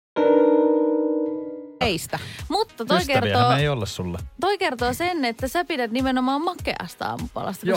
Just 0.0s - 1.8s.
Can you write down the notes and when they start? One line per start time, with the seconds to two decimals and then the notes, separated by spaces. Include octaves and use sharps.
0.16 D4 D#4 A#4 B4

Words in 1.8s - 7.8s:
teistä? Mutta toi Ystäviähän kertoo, me ei olla sulle. toi kertoo sen, että sä pidät nimenomaan makeasta aamupalasta, Joo.